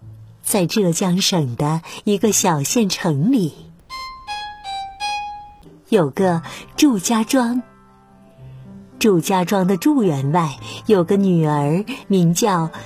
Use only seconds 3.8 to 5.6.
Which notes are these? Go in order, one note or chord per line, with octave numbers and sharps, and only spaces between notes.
C6
G#5
G5
G#5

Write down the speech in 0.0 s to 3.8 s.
在浙江省的一个小县城里，